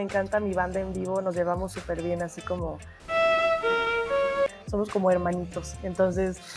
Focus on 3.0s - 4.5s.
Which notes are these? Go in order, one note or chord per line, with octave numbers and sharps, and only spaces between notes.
E5
A#4
C#5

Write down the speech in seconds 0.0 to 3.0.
encanta mi banda en vivo, nos llevamos súper bien, así como